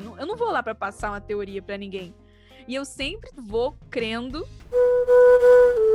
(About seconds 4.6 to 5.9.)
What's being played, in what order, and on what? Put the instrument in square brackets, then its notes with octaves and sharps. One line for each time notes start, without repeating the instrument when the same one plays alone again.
[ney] B4
B4
B4
B4
A4